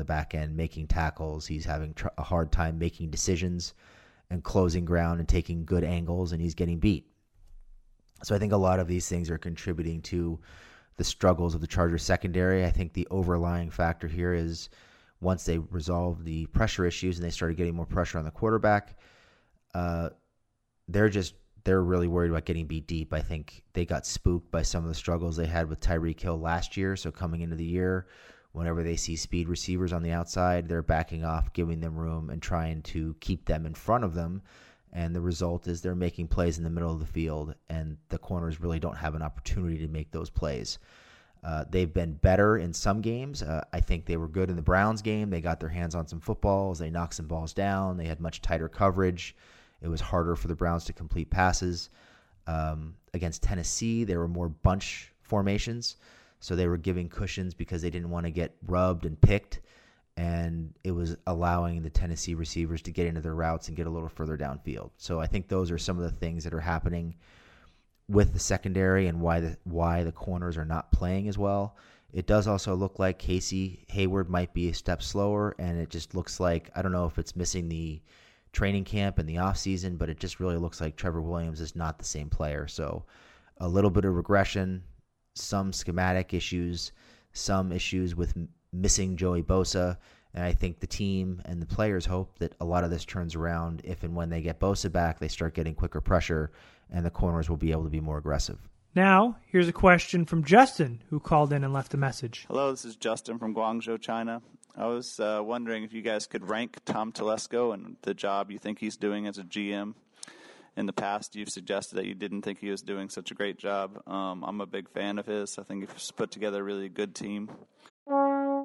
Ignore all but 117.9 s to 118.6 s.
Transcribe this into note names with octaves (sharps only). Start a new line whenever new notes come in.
C#4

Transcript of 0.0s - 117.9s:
back end, making tackles. He's having tr- a hard time making decisions and closing ground and taking good angles, and he's getting beat. So I think a lot of these things are contributing to the struggles of the Chargers secondary. I think the overlying factor here is once they resolve the pressure issues and they started getting more pressure on the quarterback, uh, they're just they're really worried about getting beat deep. I think they got spooked by some of the struggles they had with Tyreek Hill last year. So coming into the year, whenever they see speed receivers on the outside, they're backing off, giving them room, and trying to keep them in front of them. And the result is they're making plays in the middle of the field, and the corners really don't have an opportunity to make those plays. Uh, they've been better in some games. Uh, I think they were good in the Browns game. They got their hands on some footballs. They knocked some balls down. They had much tighter coverage. It was harder for the Browns to complete passes. Um, against Tennessee, there were more bunch formations. So they were giving cushions because they didn't want to get rubbed and picked and it was allowing the Tennessee receivers to get into their routes and get a little further downfield. So I think those are some of the things that are happening with the secondary and why the why the corners are not playing as well. It does also look like Casey Hayward might be a step slower, and it just looks like I don't know if it's missing the training camp and the offseason, but it just really looks like Trevor Williams is not the same player. So a little bit of regression, some schematic issues, some issues with missing Joey Bosa. And I think the team and the players hope that a lot of this turns around if and when they get Bosa back, they start getting quicker pressure and the corners will be able to be more aggressive. Now, here's a question from Justin, who called in and left a message. Hello, this is Justin from Guangzhou, China. I was uh, wondering if you guys could rank Tom Telesco and the job you think he's doing as a GM. In the past, you've suggested that you didn't think he was doing such a great job. Um, I'm a big fan of his. I think he's put together a really good team.